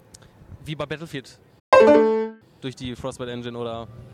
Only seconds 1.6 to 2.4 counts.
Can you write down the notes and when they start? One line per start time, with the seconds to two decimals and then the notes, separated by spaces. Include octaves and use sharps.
1.73 C5
1.80 A3
1.87 D4
1.94 A3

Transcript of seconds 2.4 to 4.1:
durch die Frostbite Engine oder...